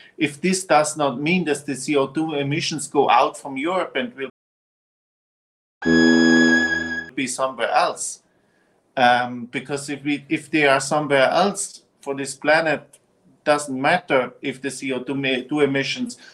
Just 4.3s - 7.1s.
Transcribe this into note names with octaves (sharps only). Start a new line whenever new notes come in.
E2 G#6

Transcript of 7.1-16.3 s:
be somewhere else, um, because if we if they are somewhere else for this planet, doesn't matter if the CO2 emissions